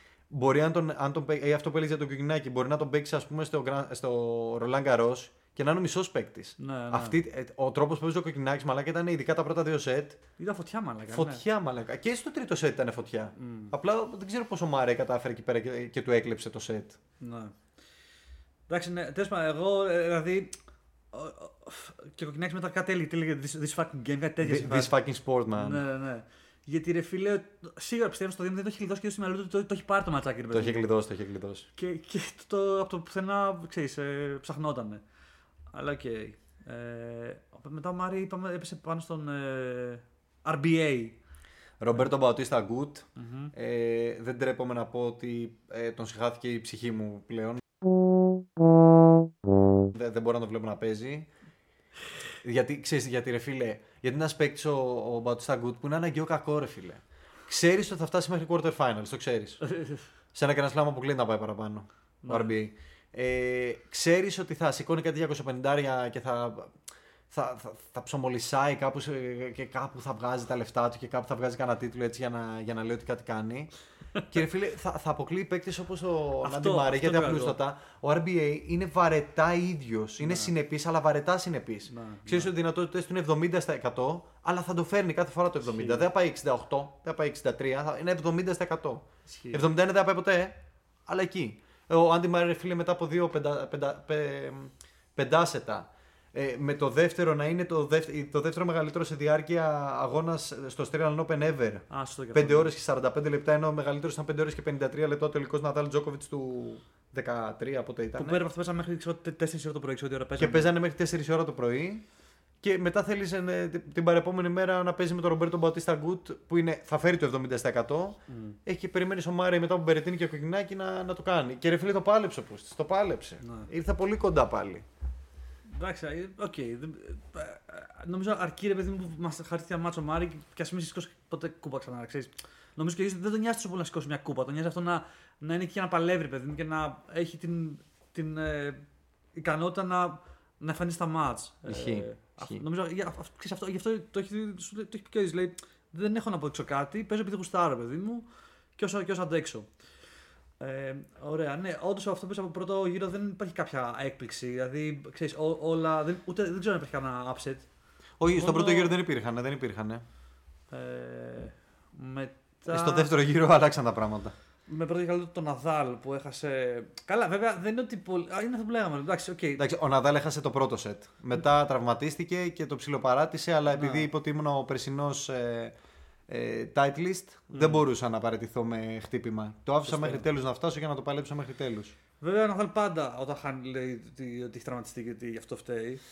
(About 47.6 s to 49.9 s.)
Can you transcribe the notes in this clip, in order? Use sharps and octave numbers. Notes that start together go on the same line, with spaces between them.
F#3
E3
G2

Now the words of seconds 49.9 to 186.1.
Δεν, δεν μπορώ να το βλέπω να παίζει. γιατί, ξέρεις, γιατί ρε φίλε, γιατί ένα παίκτης ο, ο Μπαουτίστα Γκουτ που είναι αναγκαίο κακό ρε φίλε. Ξέρεις ότι θα φτάσει μέχρι quarter finals, το ξέρεις. Σε ένα κανένα σλάμα που κλείνει να πάει παραπάνω. Ο RBA. Ε, ξέρεις ότι θα σηκώνει κάτι 250 και θα, θα, θα, θα ψωμολισάει κάπου σε- και κάπου θα βγάζει τα λεφτά του και κάπου θα βγάζει κανένα τίτλο έτσι για να, για να λέει ότι κάτι κάνει. και ρε φίλε, θα, θα αποκλείει παίκτες όπως ο Αυτό, Νάντι Μάρε αυτό γιατί το κακό. απλούστατα ο RBA είναι βαρετά ίδιος. Είναι συνεπής, αλλά βαρετά συνεπής. Ναι, Ξέρεις ότι οι δυνατότητες του είναι 70%, στα 100, αλλά θα το φέρνει κάθε φορά το 70. Δεν θα πάει 68, δεν θα πάει 63, θα είναι 70%. στα 100. Ισχύει. 71 δεν θα πάει ποτέ, αλλά εκεί. Ο Άντι Μάρε, φίλε, μετά από δύο πεντα, πεντα, πε- πεντάσετα, ε, με το δεύτερο να είναι το, δεύτερο, το δεύτερο μεγαλύτερο σε διάρκεια αγώνας στο Australian Open ever. Α, σωστό και 5 αυτό. ώρες και 45 λεπτά, ενώ ο μεγαλύτερος ήταν 5 ώρες και 53 λεπτά ο τελικός Νατάλ Τζόκοβιτς του 13, πότε ήταν. Που πέρα από αυτό πέσαμε μέχρι ξέρω, 4 ώρα το πρωί, ξέρω τι ώρα Και παίζαμε. παίζανε μέχρι 4 ώρα το πρωί. Και μετά θέλεις την μεθεπόμενη μέρα να παίζει με τον Ρομπέρτο Μπαουτίστα Γκουτ που είναι, θα φέρει το 70%. Έχει και περιμένει ο Μάρε μετά από Μπερετίνη και Κοκκινάκη να, να το κάνει. Και ρε φίλε το πάλεψε ο πούστης, το πάλεψε. Ναι. Ήρθε πολύ κοντά πάλι. Εντάξει, ε, οκ. δεν- ε, ε, Νομίζω αρκεί ρε παιδί μου που μας χαρίστηκε ένα μάτσο Μάρι και ας μην σηκώσει ποτέ κούπα ξανά. Ξέρεις. Νομίζω και δεν τον νοιάζει τόσο πολύ να σηκώσει μια κούπα. Τον νοιάζει αυτό να, να είναι εκεί και να παλεύει, ρε παιδί μου, και να έχει την, την ε, ικανότητα να, να εμφανίσει τα μάτς. Ισχύει, Ε, αυτό- ισχύει. νομίζω για, αυτό, ξέρεις, αυτό, γι' αυτό το έχει, σου λέει- το έχει πει και ο ίδιος, Λέει, δεν έχω να αποδείξω κάτι. Παίζω επειδή γουστάρω, παιδί μου, και όσο, και όσο αντέξω. Ε, ωραία, ναι, όντως αυτό που είπες από πρώτο γύρο δεν υπάρχει κάποια έκπληξη. Δηλαδή, ξέρεις, ό, όλα. Δεν, ούτε, δεν ξέρω αν υπάρχει κανένα upset. Όχι, στον Μόνο- πρώτο γύρο δεν υπήρχαν. Δεν υπήρχαν. Ε, μετά. Στο δεύτερο γύρο άλλαξαν τα πράγματα. Με πρώτο γύρο τον Ναδάλ που έχασε. Καλά, βέβαια δεν είναι ότι. Πολύ... Α, είναι αυτό που λέγαμε. Εντάξει, οκ. Εντάξει, ο Ναδάλ έχασε το πρώτο σετ. Μετά τραυματίστηκε και το ψιλοπαράτησε, αλλά επειδή είπε ότι ήμουν ο περσινός ε, ε, titleist, δεν μπορούσα να παραιτηθώ με χτύπημα. Το άφησα Σωστό. μέχρι τέλους να φτάσω για να το παλέψω μέχρι τέλους. Βέβαια ο Ναδάλ πάντα όταν χάνει λέει ότι, ότι έχει τραυματιστεί και ότι γι' αυτό φταίει.